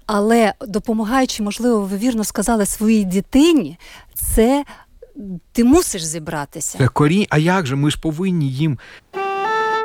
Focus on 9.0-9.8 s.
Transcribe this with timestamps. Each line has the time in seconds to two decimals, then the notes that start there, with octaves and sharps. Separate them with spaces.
9.15 G4
9.45 A4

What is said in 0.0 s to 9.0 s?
але допомагаючи, можливо, ви вірно сказали своїй дитині, це. Ти мусиш зібратися. Це корінь, а як же? Ми ж повинні їм